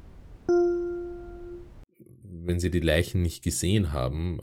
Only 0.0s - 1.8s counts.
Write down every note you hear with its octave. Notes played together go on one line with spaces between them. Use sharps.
F4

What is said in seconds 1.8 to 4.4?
wenn sie die Leichen nicht gesehen haben,